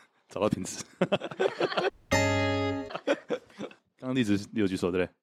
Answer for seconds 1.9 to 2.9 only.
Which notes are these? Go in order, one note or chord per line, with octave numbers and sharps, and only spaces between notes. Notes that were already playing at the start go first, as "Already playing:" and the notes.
G2 C#4 G#4 D#5 A5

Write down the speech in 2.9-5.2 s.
刚刚例子你有举手对不对？